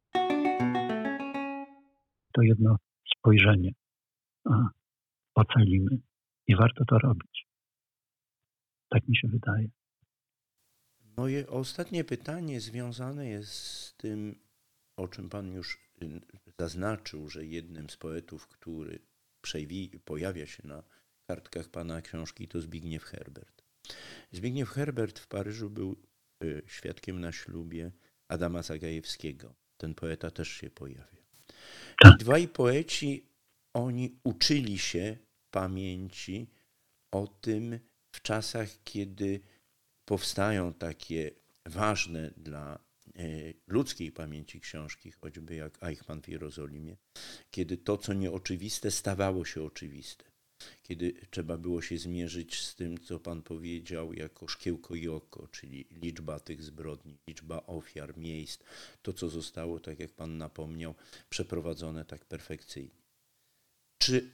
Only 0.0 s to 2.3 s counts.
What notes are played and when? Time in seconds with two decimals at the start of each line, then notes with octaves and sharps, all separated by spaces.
0.15 F#4
0.30 D4
0.45 F#4
0.60 B2
0.75 F#4
0.89 A3
1.05 C#4
1.20 C#4
1.34 C#4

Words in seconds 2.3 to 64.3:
to jedno spojrzenie a, ocalimy i warto to robić. Tak mi się wydaje. Moje ostatnie pytanie związane jest z tym, o czym Pan już y, zaznaczył, że jednym z poetów, który pojawia się na kartkach pana książki, to Zbigniew Herbert. Zbigniew Herbert w Paryżu był y, świadkiem na ślubie Adama Zagajewskiego. Ten poeta też się pojawia. I dwaj poeci, oni uczyli się pamięci o tym w czasach, kiedy powstają takie ważne dla e, ludzkiej pamięci książki, choćby jak Eichmann w Jerozolimie, kiedy to, co nieoczywiste, stawało się oczywiste. Kiedy trzeba było się zmierzyć z tym, co Pan powiedział, jako szkiełko i oko, czyli liczba tych zbrodni, liczba ofiar, miejsc, to, co zostało, tak jak Pan napomniał, przeprowadzone tak perfekcyjnie. Czy